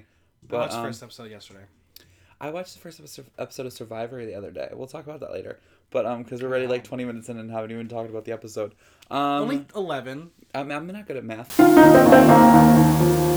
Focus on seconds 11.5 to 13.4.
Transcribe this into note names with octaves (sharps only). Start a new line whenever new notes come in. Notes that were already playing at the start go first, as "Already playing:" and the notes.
D#3 F4
D#4
D#2
C4
D#2
C4
D#2 A#3
D#2
D#2
F3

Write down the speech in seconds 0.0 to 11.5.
I But watched the um, first episode yesterday. I watched the first episode episode of Survivor the other day. We'll talk about that later. But um, because we're already like twenty minutes in and haven't even talked about the episode. Um, Only eleven. I'm, I'm not good at math.